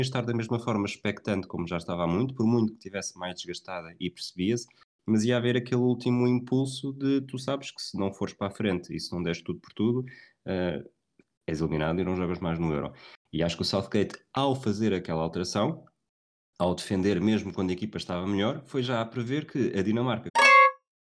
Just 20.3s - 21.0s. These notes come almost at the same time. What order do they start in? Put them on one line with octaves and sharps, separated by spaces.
A#5 C#5 C#6 C5